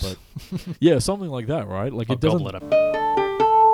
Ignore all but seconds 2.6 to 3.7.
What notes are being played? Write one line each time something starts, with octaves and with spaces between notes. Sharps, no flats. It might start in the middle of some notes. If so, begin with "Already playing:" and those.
Already playing: G2 D3 A3
D#5
A4
G4
A4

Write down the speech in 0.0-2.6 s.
Cup, but yeah, something like that, right? Like Or it doesn't mean.